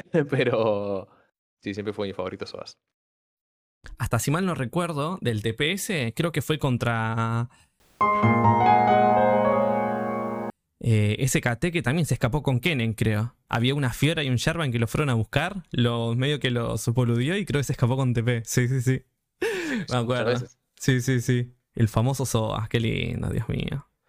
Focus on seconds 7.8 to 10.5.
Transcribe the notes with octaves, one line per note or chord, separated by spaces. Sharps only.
G#3 C6
A#2 C6
A#2 A#5
F#5
G#3 G#5
G#3 F#5
G#3
C5
G#3
C#5
G#3